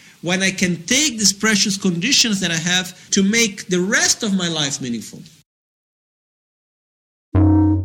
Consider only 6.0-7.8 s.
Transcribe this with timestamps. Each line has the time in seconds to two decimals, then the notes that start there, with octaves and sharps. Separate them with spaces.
7.35 F#2 D#4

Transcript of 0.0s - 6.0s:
when I can take these precious conditions that I have to make the rest of my life meaningful?